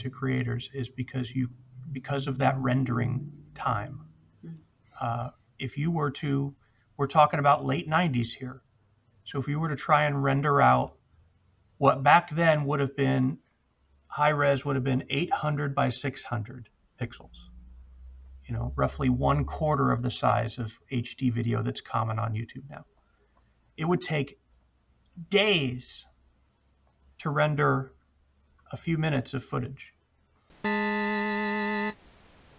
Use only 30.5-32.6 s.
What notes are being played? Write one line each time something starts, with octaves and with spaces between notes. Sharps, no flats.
G#3 A5 B6